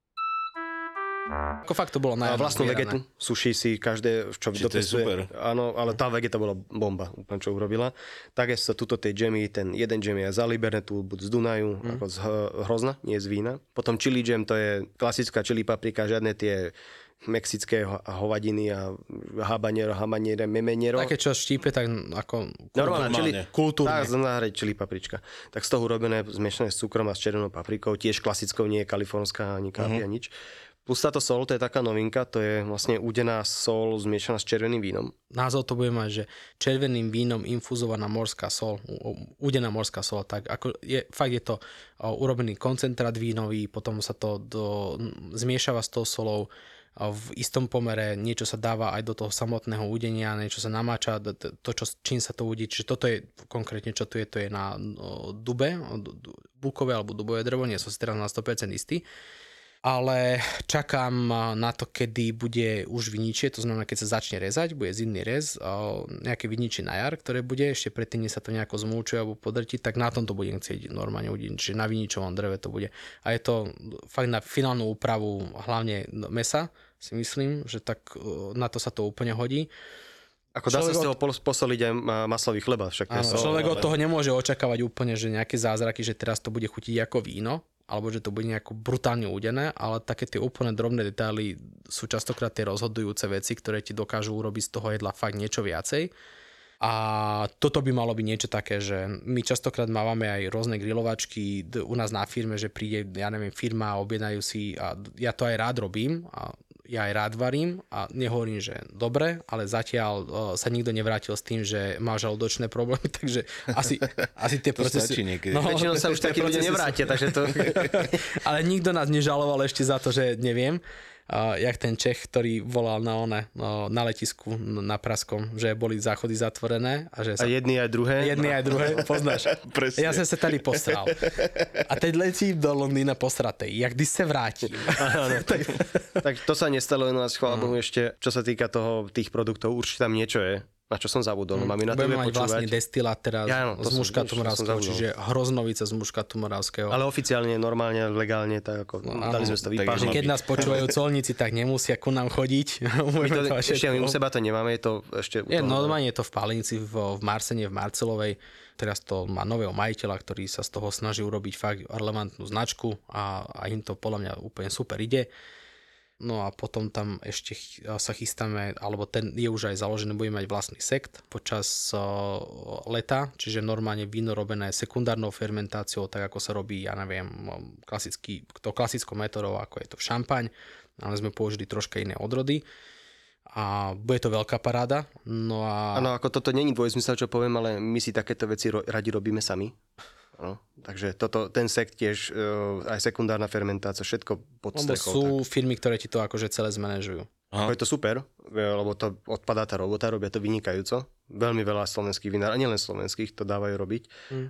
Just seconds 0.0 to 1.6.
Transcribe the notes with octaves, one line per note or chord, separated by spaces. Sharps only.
E6
E4
G4
D2